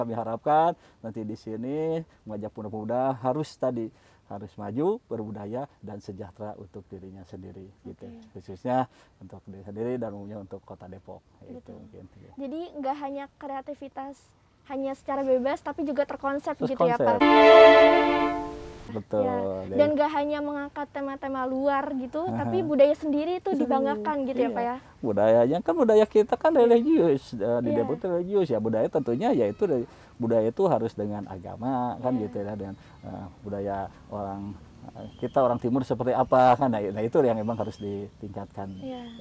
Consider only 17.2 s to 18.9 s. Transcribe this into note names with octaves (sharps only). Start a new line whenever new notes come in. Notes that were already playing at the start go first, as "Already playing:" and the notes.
Already playing: D4 F4 A4
E5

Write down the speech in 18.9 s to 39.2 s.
betul. Ya. Dan nggak hanya mengangkat tema-tema luar gitu, tapi budaya sendiri itu dibanggakan gitu ya Iya. Pak ya. budayanya kan budaya kita kan religius eh, di Iya. Depok itu religius ya budaya tentunya yaitu dari- budaya itu harus dengan agama kan Iya. gitu ya dan eh, budaya orang eh, kita orang timur seperti apa kan nah, nah itu yang memang harus ditingkatkan Iya.